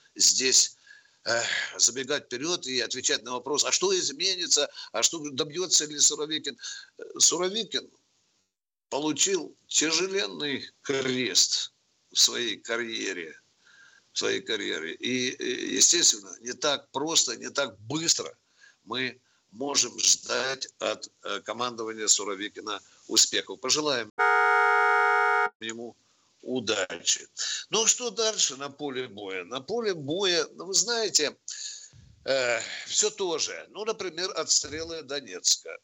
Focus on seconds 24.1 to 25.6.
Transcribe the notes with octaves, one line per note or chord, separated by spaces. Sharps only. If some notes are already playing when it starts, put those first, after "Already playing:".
G#4 A#4 F#5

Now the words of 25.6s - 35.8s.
ему удачи. Ну, а что дальше на поле боя? На поле боя, ну, вы знаете, э, все то же. Ну, например, отстрелы Донецка.